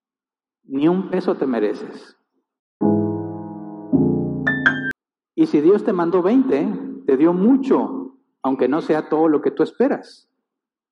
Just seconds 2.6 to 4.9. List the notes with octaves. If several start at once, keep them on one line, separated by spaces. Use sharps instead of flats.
G#2 E3 G#3
F2 D3 F3 G#3
A6
G6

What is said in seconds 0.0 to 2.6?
Ni un peso te mereces.